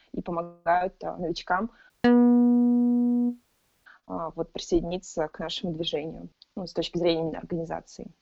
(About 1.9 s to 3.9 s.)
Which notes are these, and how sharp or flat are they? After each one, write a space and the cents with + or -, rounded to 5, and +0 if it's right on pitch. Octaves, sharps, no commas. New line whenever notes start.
B3 -35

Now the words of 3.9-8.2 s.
вот присоединиться к нашему движению ну, с точки зрения именно организации.